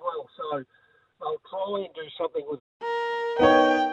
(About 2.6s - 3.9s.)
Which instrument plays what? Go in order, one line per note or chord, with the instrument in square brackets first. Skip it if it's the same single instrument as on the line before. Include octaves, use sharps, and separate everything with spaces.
[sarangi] A#4
[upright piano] B3 D#4 C#5 [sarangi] G5